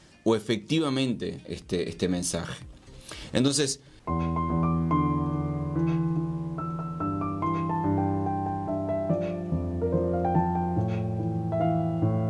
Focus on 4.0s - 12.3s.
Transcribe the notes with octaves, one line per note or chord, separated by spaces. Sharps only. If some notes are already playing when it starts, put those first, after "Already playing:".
E2 C6
C6
E2
D6
D3 C6
D3
E3
E3
E3 E6
E6
G2 E6
D6
E3 C6
A5
G2
G5
G2 G5
G5
G2 E5
E5
F3 D5
F2
A#4
F3 C5
F5
G5
F3 A5
G5
A2
E3
E5
E3 F5
A2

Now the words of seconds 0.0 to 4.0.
o efectivamente este, este mensaje? Entonces,